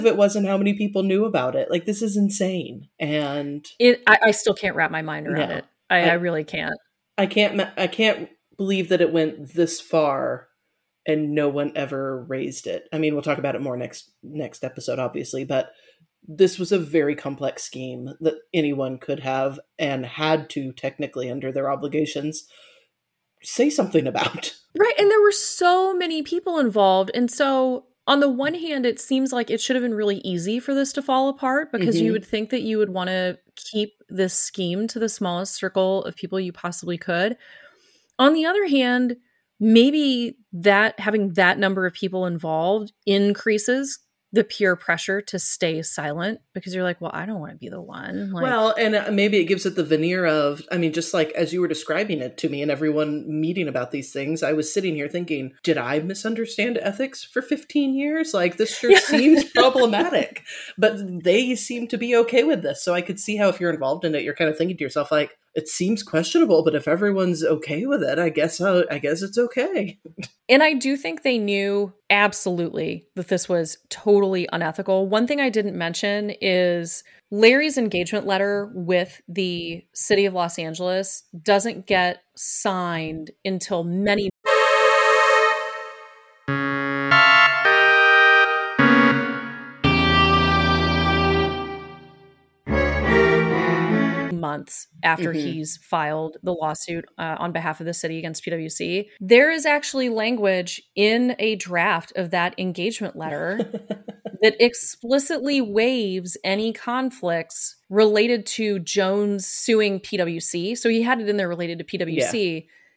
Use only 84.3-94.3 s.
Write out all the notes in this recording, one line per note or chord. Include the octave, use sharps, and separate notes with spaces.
A4 C5 C#5 D#5
C#3
E5 F5 A5 C6 C#6 F6
G4 A#4 D#5 G5
C#3 A#3 B3 C#4
E2 C#3 G4
D2 C#5
E3 A3 G4 A#4
E3 F3 F#4
A3 C#4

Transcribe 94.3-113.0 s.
months after mm-hmm. he's filed the lawsuit uh, on behalf of the city against PwC. There is actually language in a draft of that engagement letter that explicitly waives any conflicts related to Jones suing PwC. So he had it in there related to PwC.